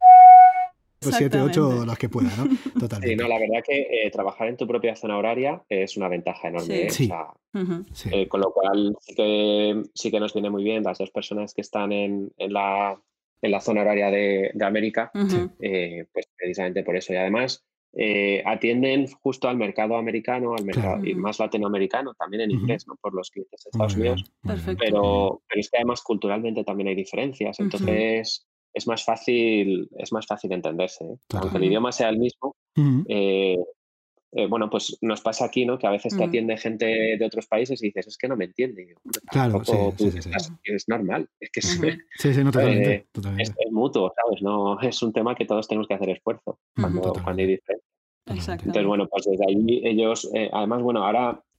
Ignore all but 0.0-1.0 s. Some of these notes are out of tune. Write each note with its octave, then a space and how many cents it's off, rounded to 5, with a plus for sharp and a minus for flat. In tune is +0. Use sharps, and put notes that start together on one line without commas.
F#5 -10